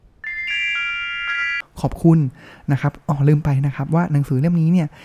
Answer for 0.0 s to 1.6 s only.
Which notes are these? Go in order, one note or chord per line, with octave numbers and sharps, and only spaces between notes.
A6 C7
G#6 B6 C7 D7 F7
F6
F6 G#6 B6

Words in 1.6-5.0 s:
ขอบคุณนะครับอ๋อลืมไปนะครับว่าหนังสือเล่มนี้เนี่ย